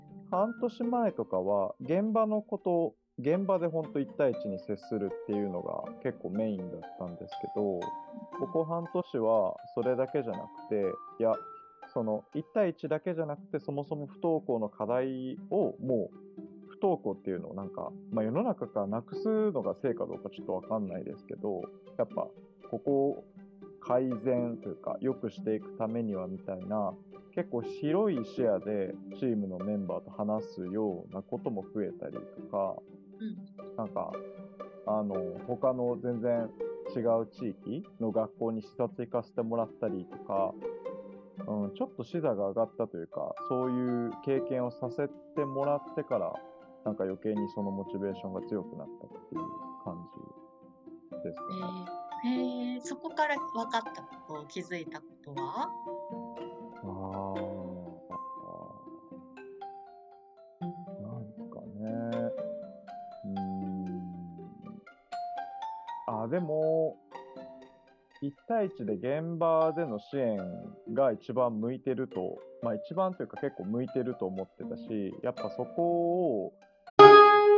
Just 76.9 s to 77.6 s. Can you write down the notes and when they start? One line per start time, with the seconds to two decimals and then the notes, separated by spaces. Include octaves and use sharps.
76.99 G#4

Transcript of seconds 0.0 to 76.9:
半年前とかは、現場のこと、現場で本当1対1に接するっていうのが結構メインだったんですけど、ここ半年はそれだけじゃなくて、いや、その1対1だけじゃなくて、そもそも不登校の課題をもう、不登校っていうのをなんか、まあ世の中からなくすのが正かどうかちょっとわかんないですけど、やっぱ、ここ改善というか良くしていくためにはみたいな結構広い視野でチームのメンバーと話すようなことも増えたりとかうん。なんかあの他の全然違う地域の学校に視察行かせてもらったりとか、うん、ちょっと視座が上がったというかそういう経験をさせてもらってからなんか余計にそのモチベーションが強くなったっていう感じですえね。ー、へえそこから分かったこと、気づいたことは？ああ、なんかね。うーん。あ、でも、1対1で現場での支援が一番向いてると、まあ一番というか結構向いてると思ってたし、やっぱそこを